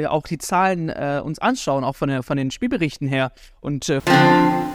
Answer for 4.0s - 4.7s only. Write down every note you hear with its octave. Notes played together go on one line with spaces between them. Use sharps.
D3 F3 C4